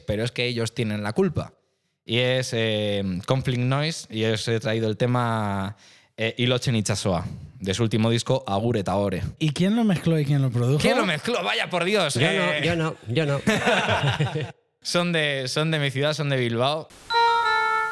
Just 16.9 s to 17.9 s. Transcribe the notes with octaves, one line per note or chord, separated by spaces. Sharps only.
A#4 F6
E6
A4 F6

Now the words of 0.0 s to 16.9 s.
pero es que ellos tienen la culpa. Y es eh, Conflict Noise y os he traído el tema eh, Ilochen Ichasoa, de su último disco Agure Taore. ¿Y quién lo mezcló y quién lo produjo? ¿Quién lo mezcló? Vaya por Dios. Yo Eh, no, yo no, yo no. Son de, son de mi ciudad, son de Bilbao.